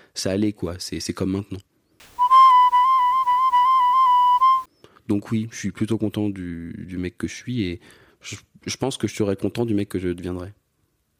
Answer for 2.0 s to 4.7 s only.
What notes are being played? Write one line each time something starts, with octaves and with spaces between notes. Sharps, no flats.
B5
C6
B5
B5
C6
B5
C6
B5
C6
B5
C6
B5
C6
B5
C6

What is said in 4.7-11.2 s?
donc oui je suis plutôt content du, du mec que je suis et je, je pense que je serais content du mec que je deviendrai